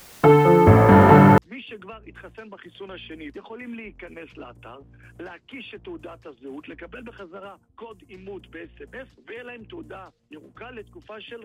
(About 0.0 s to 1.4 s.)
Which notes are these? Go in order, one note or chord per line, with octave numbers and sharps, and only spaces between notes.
D3 A4
F3
A1
G2
D3 A4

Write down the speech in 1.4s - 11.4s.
מי שכבר התחסן בחיסון השני יכולים להיכנס לאתר, להקיש את תעודת הזהות, לקבל בחזרה קוד אימות ב-SMS, ויהיה להם תעודה ירוקה לתקופה של